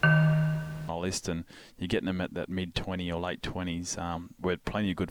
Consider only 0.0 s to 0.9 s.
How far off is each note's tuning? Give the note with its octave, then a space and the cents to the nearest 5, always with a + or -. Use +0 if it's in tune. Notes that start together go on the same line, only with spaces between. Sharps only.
D#3 -5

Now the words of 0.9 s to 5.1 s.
a list and you're getting them at that mid 20 or late 20s, um, with plenty of good